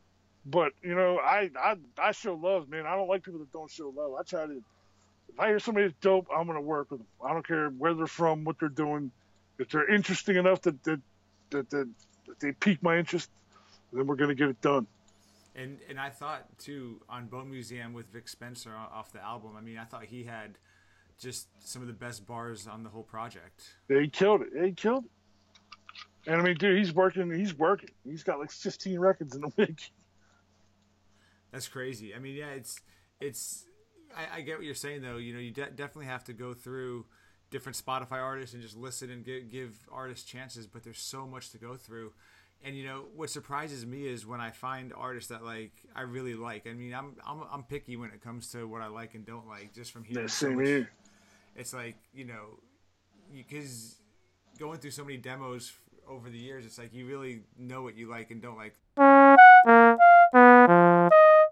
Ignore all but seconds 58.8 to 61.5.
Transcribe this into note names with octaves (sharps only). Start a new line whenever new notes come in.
C#4
F#5
A#3
F5
B3
F3
D#5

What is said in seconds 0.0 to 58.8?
But you know, I I I show love, man. I don't like people that don't show love. I try to. If I hear somebody's dope, I'm gonna work with them. I don't care where they're from, what they're doing. If they're interesting enough that that that, that, that they pique my interest, then we're gonna get it done. And and I thought too on Bone Museum with Vic Spencer off the album. I mean, I thought he had just some of the best bars on the whole project. Yeah, he killed it. he killed it. And I mean, dude, he's working. He's working. He's got like 15 records in a week. That's crazy. I mean, yeah, it's it's. I, I get what you're saying though. You know, you de- definitely have to go through different Spotify artists and just listen and give, give artists chances. But there's so much to go through. And you know what surprises me is when I find artists that like I really like. I mean, I'm I'm I'm picky when it comes to what I like and don't like, just from hearing. So much, It's like you know, because going through so many demos over the years, it's like you really know what you like and don't like.